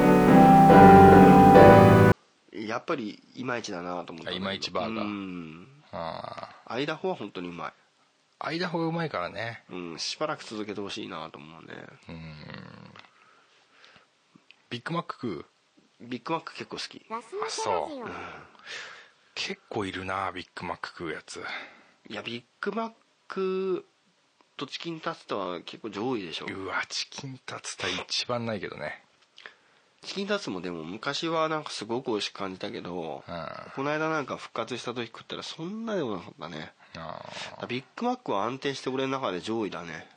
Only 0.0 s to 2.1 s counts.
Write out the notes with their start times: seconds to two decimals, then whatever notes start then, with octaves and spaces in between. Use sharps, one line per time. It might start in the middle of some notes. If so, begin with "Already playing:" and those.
Already playing: D3 F#3 B3 D4
0.27 C3 E3 G3 C4
0.69 F#1 F#2 D3 G3 G4 B4
1.12 F#2 D3 G3 B3
1.55 A1 G2 E3 B3 F#4 B4 D5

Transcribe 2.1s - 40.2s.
やっぱりいまいちだなと思ったいまいちバーガー。うん。あアイダホは本当にうまい。あ間ほがうまいからね。うんしばらく続けてほしいなと思うね。ビッグマック食う？ビッグマック結構好き。あそう。結構いるなビッグマック食うやつ。いやビッグマックとチキンタツタは結構上位でしょ。うわチキンタツタ一番ないけどね。チキンタツもでも昔はなんかすごく美味しく感じたけど、うん。この間なんか復活した時食ったらそんなでもなかったね。あビッグマックは安定して俺の中で上位だね。